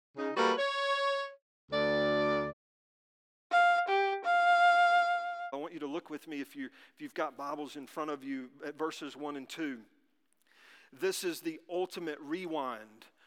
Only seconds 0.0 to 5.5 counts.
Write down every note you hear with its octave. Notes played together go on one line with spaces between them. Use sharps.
C#3 D#4
G3 A#3 F#4 A4 B4
C#5
D2 D5
F5
G4
F5